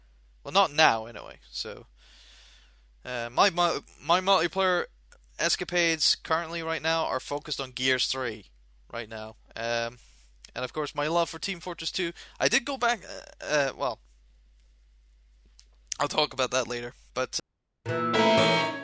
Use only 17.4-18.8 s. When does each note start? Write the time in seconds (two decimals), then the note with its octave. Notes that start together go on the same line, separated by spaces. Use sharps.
17.86 A#2 E3
18.14 A3 C#4 E4 A#4 B4 E5 A#5
18.38 E3 C#4 D#4 A#4 D5
18.57 C#5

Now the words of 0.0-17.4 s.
Well, not now, anyway. So, uh, my, my my multiplayer escapades currently right now are focused on Gears 3 right now. Um, and of course, my love for Team Fortress 2. I did go back. Uh, uh, well, I'll talk about that later. But